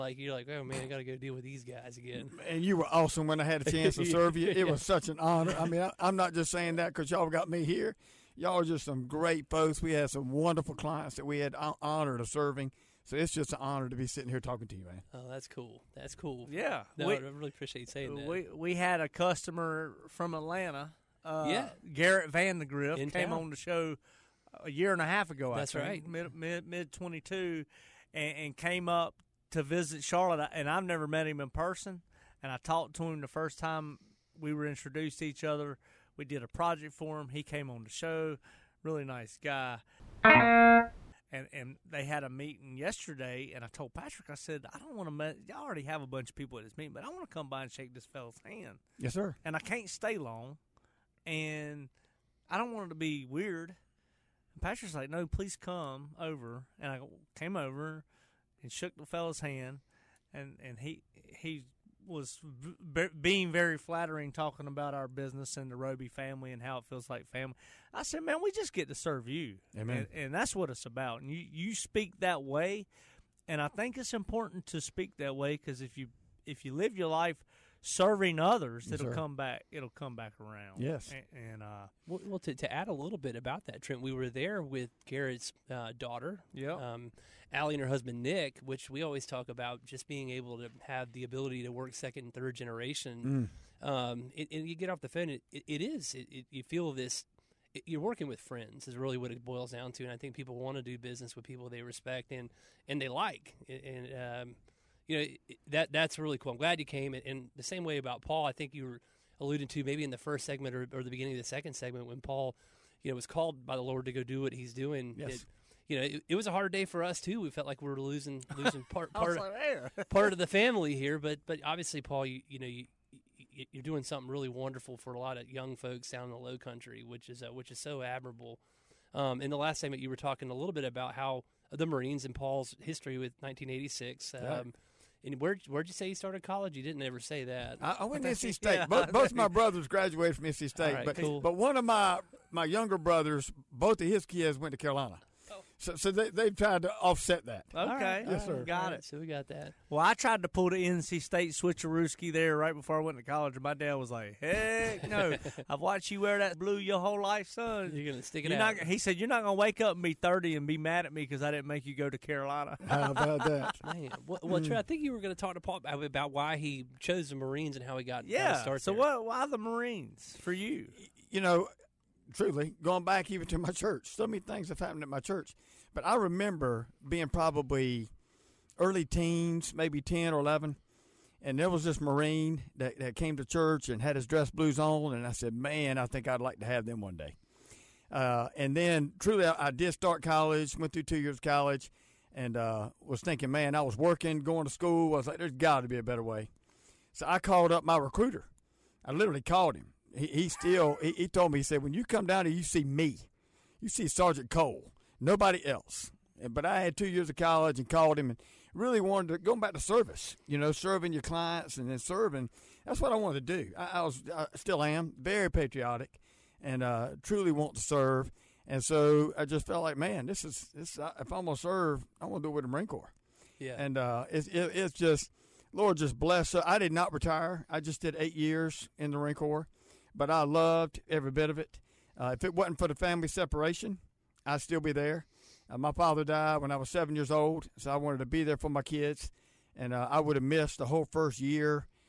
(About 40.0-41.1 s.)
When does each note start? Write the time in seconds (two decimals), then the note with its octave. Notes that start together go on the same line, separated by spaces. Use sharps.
40.25 A3
40.30 D#4
40.35 B2
40.40 A#3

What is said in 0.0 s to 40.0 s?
like, you're like, oh, man, I got to go deal with these guys again? And you were awesome when I had a chance to serve you. It Yeah. was such an honor. I mean, I, I'm not just saying that because y'all got me here. Y'all are just some great folks. We had some wonderful clients that we had hon- honor of serving. So it's just an honor to be sitting here talking to you, man. Oh, that's cool. That's cool. Yeah. No, We- I really appreciate you saying that. We we had a customer from Atlanta. Uh, Yeah. Garrett Van de Griff In came town. on the show a year and a half ago. That's I think, right. mid mid mid twenty two, and, and came up to visit Charlotte. And I've never met him in person. And I talked to him the first time we were introduced to each other. We did a project for him. He came on the show. Really nice guy.